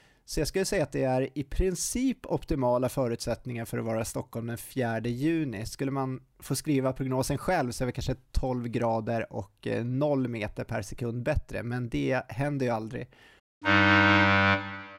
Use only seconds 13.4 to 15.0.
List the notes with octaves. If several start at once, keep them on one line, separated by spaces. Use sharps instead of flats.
G2 G3 D#4